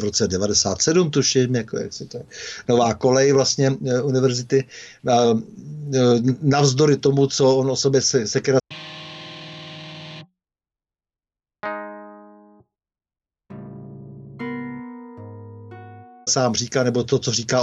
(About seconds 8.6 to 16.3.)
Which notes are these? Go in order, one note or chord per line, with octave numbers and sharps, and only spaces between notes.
D#3 F3
G#3 D#4
C#2 A2 G3
B3 A#4 C6
G#2
F#4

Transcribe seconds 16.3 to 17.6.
sám říká, nebo to, co říká